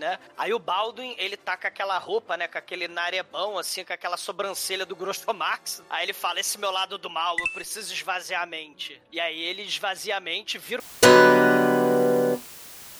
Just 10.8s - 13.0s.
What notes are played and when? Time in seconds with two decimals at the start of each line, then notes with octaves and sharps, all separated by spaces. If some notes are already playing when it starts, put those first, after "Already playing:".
11.03 D3 F#3 G3 B3 B4 D#5